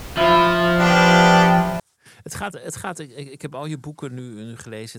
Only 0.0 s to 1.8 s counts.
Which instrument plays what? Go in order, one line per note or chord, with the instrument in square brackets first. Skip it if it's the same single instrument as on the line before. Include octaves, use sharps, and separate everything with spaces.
[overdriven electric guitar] F3 F4 [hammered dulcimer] E4
[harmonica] B3 D4 G4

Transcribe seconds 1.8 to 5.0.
Het gaat, het gaat, ik, heb al je boeken nu, gelezen.